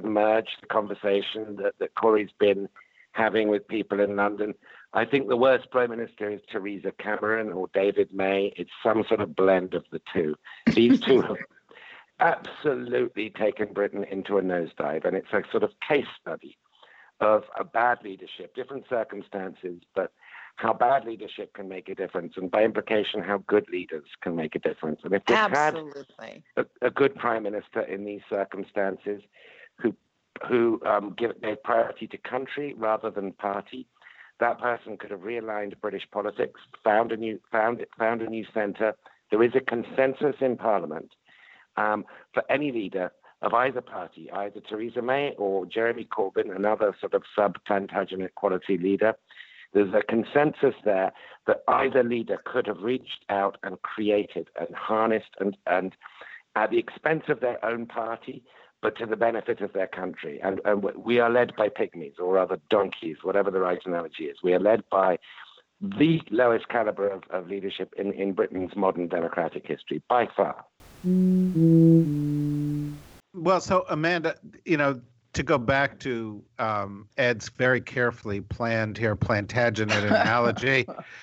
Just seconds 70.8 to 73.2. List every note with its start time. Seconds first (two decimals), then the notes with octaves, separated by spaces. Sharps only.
71.05 F#3
71.55 E3
72.05 D3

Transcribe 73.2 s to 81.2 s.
Well, so Amanda, you know, to go back to um, Ed's very carefully planned here Plantagenet analogy,